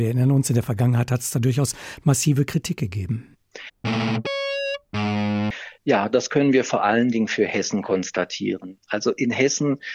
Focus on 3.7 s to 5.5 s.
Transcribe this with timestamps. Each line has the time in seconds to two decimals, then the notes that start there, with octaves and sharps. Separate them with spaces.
3.85 A#2 A3
4.26 C#5
4.94 G#2